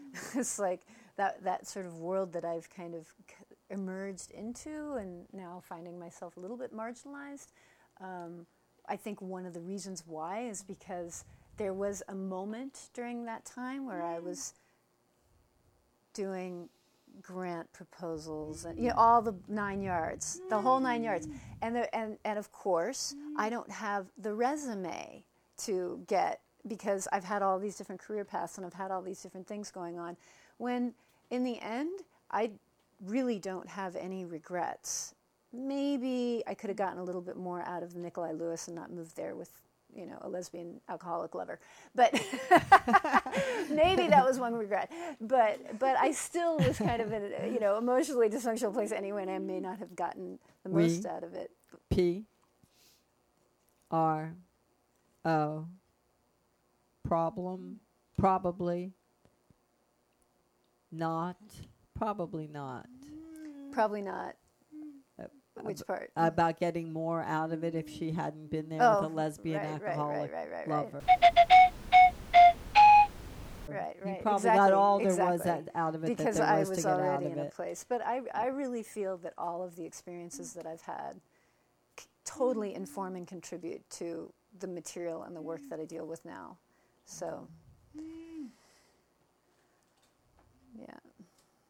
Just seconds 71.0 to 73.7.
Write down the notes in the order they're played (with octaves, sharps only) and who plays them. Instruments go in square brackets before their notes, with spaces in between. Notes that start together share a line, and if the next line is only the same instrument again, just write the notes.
[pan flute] F#5
F5
F5
F#5
F#5
F5
G#5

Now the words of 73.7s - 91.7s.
right, You right, probably exactly, got all there was exactly. at, out of it because that there I was, was to get out already of in a it. place. But I, I really feel that all of the experiences that I've had c- totally inform and contribute to the material and the work that I deal with now. So, yeah.